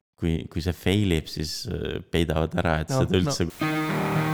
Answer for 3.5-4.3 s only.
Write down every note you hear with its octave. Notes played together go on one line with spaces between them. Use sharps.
D#3 D#4
G3
D#3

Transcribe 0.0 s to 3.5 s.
kui, kui see fail ib, siis äh, peidavad ära, et no, seda üldse no.